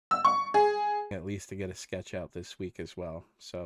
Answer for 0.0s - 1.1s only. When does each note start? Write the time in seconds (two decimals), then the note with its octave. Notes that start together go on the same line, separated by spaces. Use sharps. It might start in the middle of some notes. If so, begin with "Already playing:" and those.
0.11 E6
0.25 C#6
0.54 G#4